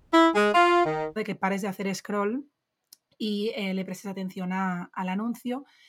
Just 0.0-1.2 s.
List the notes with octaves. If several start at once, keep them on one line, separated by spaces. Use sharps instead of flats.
E4
G#3
F4
D#3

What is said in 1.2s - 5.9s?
de que pares de hacer scroll y eh, le prestes atención a, al anuncio